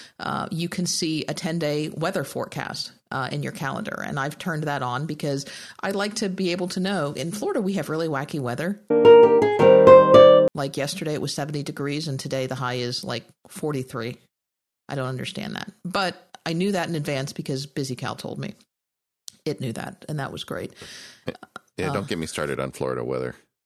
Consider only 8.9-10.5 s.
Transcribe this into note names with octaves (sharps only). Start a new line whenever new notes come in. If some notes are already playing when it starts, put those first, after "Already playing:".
Already playing: D#3 A#3 D4
A#4
G4
G#4
D#3 G3 C4 A#4
C5
D5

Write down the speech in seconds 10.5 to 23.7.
Like yesterday, it was 70 degrees, and today the high is like 43. I don't understand that. But I knew that in advance because Busy Cal told me. It knew that, and that was great. Yeah, don't uh, get me started on Florida weather.